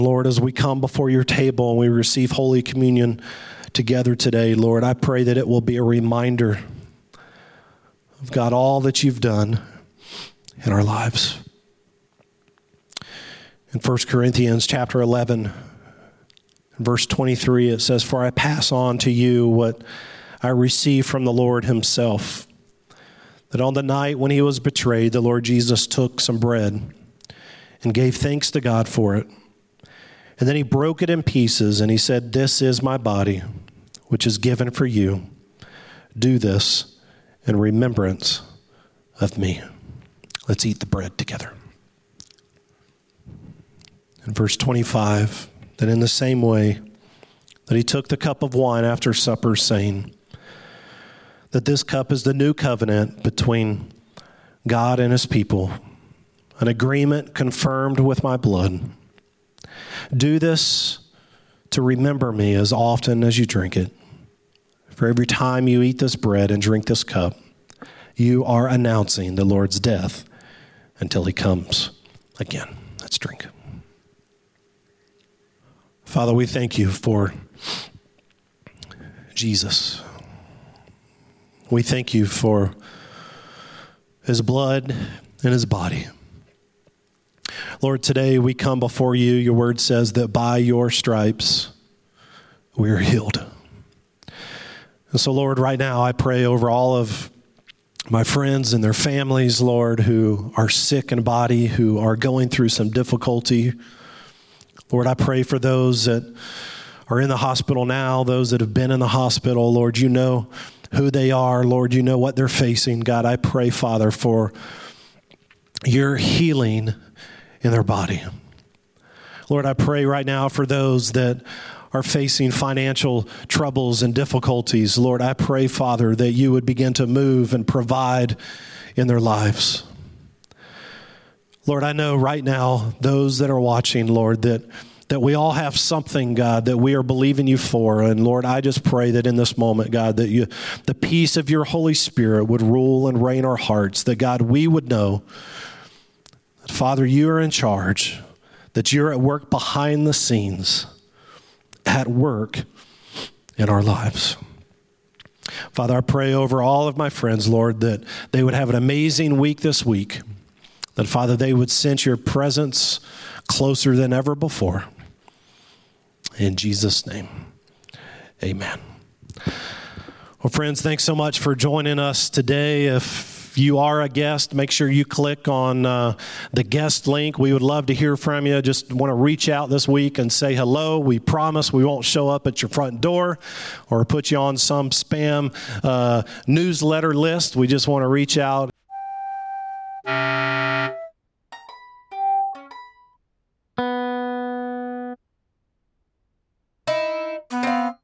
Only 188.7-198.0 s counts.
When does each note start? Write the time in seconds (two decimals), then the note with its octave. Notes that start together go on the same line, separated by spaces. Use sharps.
188.90 G5
190.06 C3 C#4 E5
191.52 A#5
191.69 B5
192.11 G4
192.55 C#4
192.71 B5
193.78 B3
196.87 D#4 E4
197.51 B3
197.63 C4 F5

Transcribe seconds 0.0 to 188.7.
Lord, as we come before your table and we receive Holy Communion together today, Lord, I pray that it will be a reminder of God, all that you've done in our lives. In 1 Corinthians chapter 11, verse 23, it says, For I pass on to you what I received from the Lord himself. That on the night when he was betrayed, the Lord Jesus took some bread and gave thanks to God for it. And then he broke it in pieces and he said, This is my body, which is given for you. Do this in remembrance of me. Let's eat the bread together. In verse 25, that in the same way that he took the cup of wine after supper, saying, That this cup is the new covenant between God and his people, an agreement confirmed with my blood. Do this to remember me as often as you drink it. For every time you eat this bread and drink this cup, you are announcing the Lord's death until he comes again. Let's drink. Father, we thank you for Jesus. We thank you for his blood and his body. Lord, today we come before you. Your word says that by your stripes we are healed. And so, Lord, right now I pray over all of my friends and their families, Lord, who are sick in body, who are going through some difficulty. Lord, I pray for those that are in the hospital now, those that have been in the hospital. Lord, you know who they are. Lord, you know what they're facing. God, I pray, Father, for your healing in their body. Lord, I pray right now for those that are facing financial troubles and difficulties. Lord, I pray, Father, that you would begin to move and provide in their lives. Lord, I know right now, those that are watching, Lord, that, that we all have something, God, that we are believing you for. And Lord, I just pray that in this moment, God, that you, the peace of your Holy Spirit would rule and reign our hearts, that God, we would know Father, you are in charge, that you're at work behind the scenes, at work in our lives. Father, I pray over all of my friends, Lord, that they would have an amazing week this week. That, Father, they would sense your presence closer than ever before. In Jesus' name, amen. Well, friends, thanks so much for joining us today. If if you are a guest, make sure you click on uh, the guest link. We would love to hear from you. Just want to reach out this week and say hello. We promise we won't show up at your front door or put you on some spam uh, newsletter list. We just want to reach out